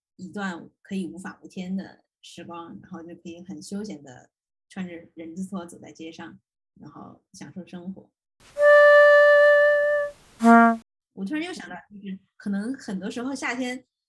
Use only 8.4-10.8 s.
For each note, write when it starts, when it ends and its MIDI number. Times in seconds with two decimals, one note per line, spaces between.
8.57 10.02 74
10.41 10.67 58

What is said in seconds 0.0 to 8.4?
一段可以无法无天的时光，然后就可以很休闲的穿着人字拖走在街上，然后享受生活。